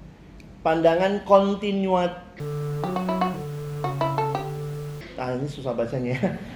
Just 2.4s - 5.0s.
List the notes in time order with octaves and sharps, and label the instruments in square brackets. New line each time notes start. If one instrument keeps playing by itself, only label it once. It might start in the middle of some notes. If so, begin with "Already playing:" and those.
Already playing: [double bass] D3
[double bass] F#3 [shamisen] G4
[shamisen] F#4
E4
F#4
[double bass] D3
[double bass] C#3 [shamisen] F#4
[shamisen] E4
A4
[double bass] D3 [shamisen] G4